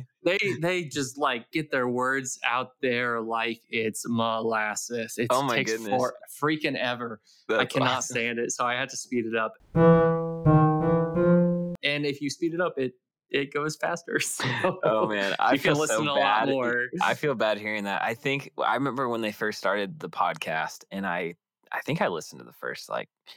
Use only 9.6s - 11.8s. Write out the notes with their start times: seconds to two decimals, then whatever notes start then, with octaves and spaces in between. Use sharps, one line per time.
9.76 E3
10.46 D#3
10.81 E3
11.15 F3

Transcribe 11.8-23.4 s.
And if you speed it up, it it goes faster. So oh man, I feel listen so bad. I feel bad hearing that. I think I remember when they first started the podcast, and I I think I listened to the first like